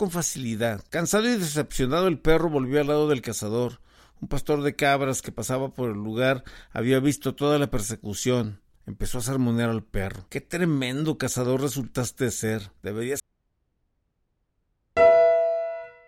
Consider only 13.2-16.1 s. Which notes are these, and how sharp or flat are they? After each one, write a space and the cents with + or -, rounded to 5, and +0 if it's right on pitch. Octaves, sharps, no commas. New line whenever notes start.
B4 -35 E5 +15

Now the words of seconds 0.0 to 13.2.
con facilidad. Cansado y decepcionado el perro volvió al lado del cazador. Un pastor de cabras que pasaba por el lugar había visto toda la persecución. Empezó a sermonear al perro. Qué tremendo cazador resultaste ser. Deberías